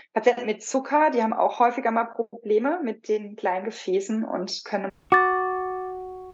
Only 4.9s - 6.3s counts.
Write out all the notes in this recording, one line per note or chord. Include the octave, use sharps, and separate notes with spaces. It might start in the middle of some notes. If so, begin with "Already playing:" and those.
F#4 D6 A6